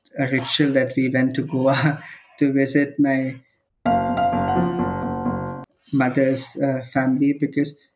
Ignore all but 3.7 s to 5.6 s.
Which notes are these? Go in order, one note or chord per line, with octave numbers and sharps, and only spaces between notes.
F#1 F5
F#1
F5
F#1
F#5
F3
F#1
F#1
F#1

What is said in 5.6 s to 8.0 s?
mother's uh, family because